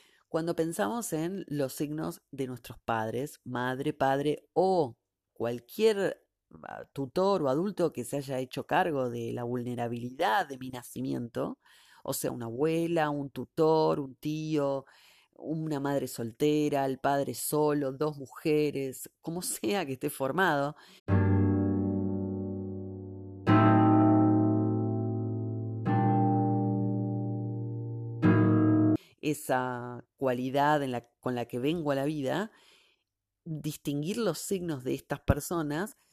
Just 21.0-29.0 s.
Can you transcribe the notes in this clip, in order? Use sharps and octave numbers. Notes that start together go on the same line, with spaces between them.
G2 F#3 A#3 D4
A2 F#3 A3 C4 D#4
A#2 G3 D4
A2 F#3 A#3 D#4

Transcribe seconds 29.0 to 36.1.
esa cualidad con la que vengo a la vida, distinguir los signos de estas personas